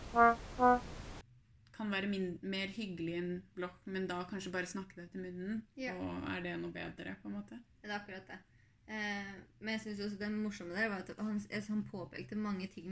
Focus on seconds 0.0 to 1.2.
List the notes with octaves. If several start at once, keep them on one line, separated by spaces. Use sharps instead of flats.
A#3
B3